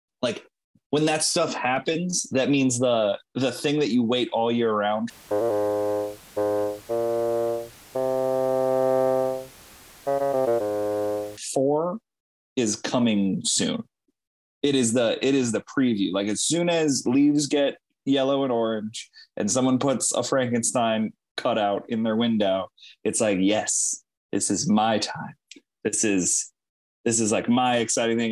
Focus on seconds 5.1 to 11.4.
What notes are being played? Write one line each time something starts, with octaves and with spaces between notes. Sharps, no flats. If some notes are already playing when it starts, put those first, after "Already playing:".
G#2
A#2
G#2
G#2
A#2
C3
C#3
C#3
C3
A#2
G#2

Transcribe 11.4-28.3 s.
for is coming soon. It is the it is the preview. Like as soon as leaves get yellow and orange, and someone puts a Frankenstein cutout in their window, it's like yes, this is my time. This is this is like my exciting thing.